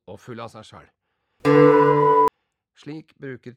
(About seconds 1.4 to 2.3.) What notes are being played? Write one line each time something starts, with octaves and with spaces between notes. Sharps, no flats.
D3 B4
B5
B5